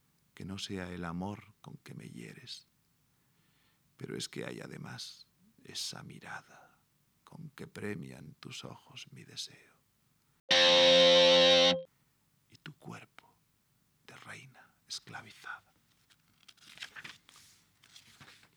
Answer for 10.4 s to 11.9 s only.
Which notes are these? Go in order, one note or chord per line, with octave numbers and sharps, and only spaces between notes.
F2 C5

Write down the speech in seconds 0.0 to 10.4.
que no sea el amor con que me hieres. Pero es que hay además esa mirada con que premian tus ojos mi deseo